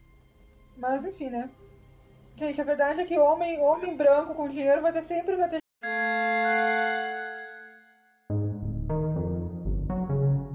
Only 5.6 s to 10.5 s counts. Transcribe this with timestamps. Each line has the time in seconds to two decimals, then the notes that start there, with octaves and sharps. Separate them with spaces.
5.83 A3 F5 G#6
6.45 F#5
8.30 G#2
8.63 D1
8.90 D#3
9.16 F2
9.65 G1
9.90 F#3
10.09 C#3